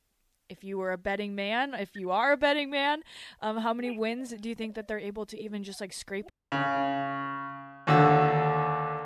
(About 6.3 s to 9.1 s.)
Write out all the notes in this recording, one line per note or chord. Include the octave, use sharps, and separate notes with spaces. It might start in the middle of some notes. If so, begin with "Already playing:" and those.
C#3
D#2 D3 F#4 E6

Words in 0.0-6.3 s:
if you were a betting man, if you are a betting man, um, how many wins do you think that they're able to even just like scrape